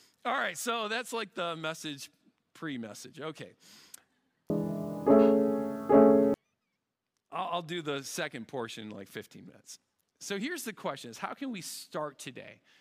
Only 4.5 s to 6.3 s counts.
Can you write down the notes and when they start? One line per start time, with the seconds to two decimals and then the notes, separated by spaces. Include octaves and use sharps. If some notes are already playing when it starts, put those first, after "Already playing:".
Already playing: E3 G#3 D4
5.06 A3 C#4 G#4
5.89 A3 C#4 G#4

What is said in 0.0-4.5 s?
All right, so that's like the message, pre message. Okay.